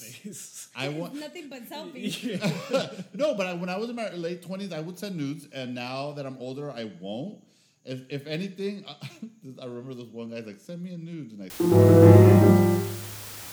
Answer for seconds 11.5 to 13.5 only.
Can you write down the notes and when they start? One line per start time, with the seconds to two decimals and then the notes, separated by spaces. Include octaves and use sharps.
11.60 F3
11.71 G#2 E3 F#3
11.89 E3
12.00 G#2 F3
12.15 F#3
12.27 F3 G3
12.41 F3 G3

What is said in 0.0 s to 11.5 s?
his face. I want Nothing but selfies. no, but I, when I was in my late twenties, I would send nudes, and now that I'm older, I won't. If if anything, I remember this one guy's like, "Send me a nude," and I